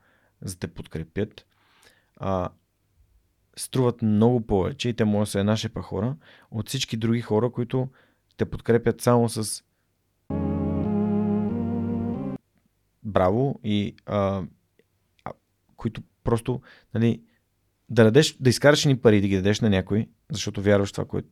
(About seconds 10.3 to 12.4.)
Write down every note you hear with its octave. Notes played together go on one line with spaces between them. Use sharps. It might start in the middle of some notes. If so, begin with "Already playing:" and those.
Already playing: F2 D#3 G#3 C#4
G#2 F3 G#3
G2 F3 A#3
C#3 G3 C4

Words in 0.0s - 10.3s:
за те подкрепят, а, струват много повече и те може да са една шепа хора от всички други хора, които те подкрепят само с